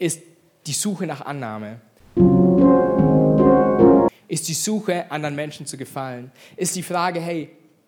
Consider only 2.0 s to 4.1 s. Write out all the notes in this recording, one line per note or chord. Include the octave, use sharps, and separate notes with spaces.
C#3 F#3 C4 F4
G#3 C#4 F#4 C5
D#3 G#3 C4
G#3 C#4 F#4 C5
G#3 C#4 F4 A#4